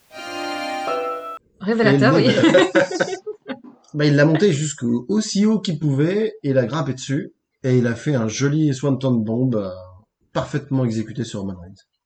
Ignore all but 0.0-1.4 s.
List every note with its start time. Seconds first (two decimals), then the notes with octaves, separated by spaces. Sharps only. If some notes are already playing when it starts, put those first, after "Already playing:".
0.14 C4 D4 F4 D#5 G5 F6
0.87 B4 E5